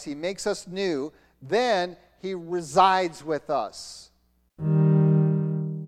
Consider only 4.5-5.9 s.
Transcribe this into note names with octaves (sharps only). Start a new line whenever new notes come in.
D#3 G3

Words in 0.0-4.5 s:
He makes us new. Then he resides with us.